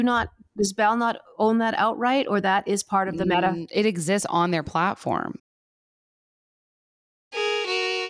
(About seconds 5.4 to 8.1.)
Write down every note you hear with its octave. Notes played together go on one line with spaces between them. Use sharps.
G#4 A#4
F#4 A#4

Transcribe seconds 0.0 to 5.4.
not, does Bell not own that outright or that is part of the meta? Mm, It exists on their platform.